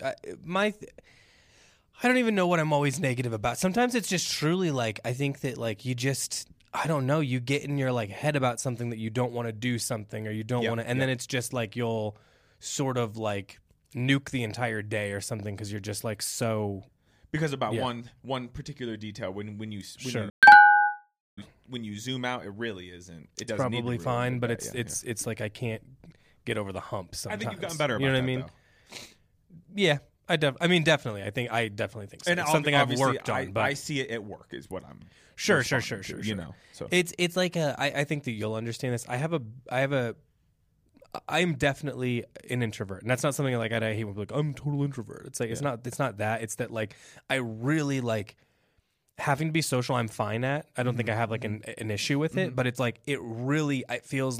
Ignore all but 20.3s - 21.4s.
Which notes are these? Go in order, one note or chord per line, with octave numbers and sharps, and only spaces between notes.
G#5 F#6 G6